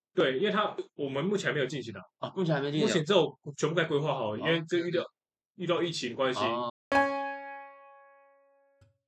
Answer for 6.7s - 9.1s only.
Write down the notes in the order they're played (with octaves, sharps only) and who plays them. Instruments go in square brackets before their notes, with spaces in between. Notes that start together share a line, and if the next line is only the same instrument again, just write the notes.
[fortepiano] C#4 G#5